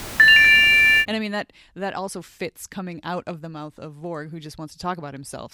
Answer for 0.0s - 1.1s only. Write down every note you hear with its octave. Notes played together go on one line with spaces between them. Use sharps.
A6
F7
D7
A6